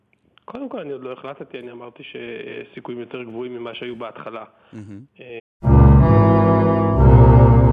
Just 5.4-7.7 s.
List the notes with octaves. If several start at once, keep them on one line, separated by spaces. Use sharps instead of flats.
C#2 A#2
G#1 E3
C2 A#2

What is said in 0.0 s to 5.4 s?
קודם כל, אני עוד לא החלטתי, אני אמרתי שסיכויים יותר גבוהים ממה שהיו בהתחלה, mm-hmm.